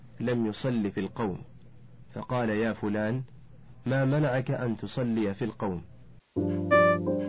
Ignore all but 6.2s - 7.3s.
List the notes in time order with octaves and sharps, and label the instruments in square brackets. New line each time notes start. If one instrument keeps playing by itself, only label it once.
[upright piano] G2 F3 D4
[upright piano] G2 F3 D4 [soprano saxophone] D5
[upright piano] G3 D4 G4 C5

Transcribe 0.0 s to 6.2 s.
لم يصل في القوم فقال يا فلان ما منعك أن تصلي في القوم؟